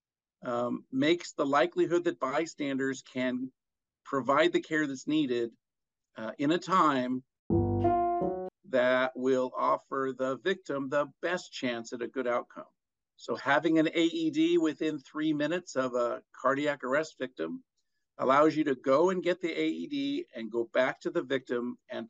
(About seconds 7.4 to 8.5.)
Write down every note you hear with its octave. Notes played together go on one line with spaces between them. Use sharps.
G1
F4
F#3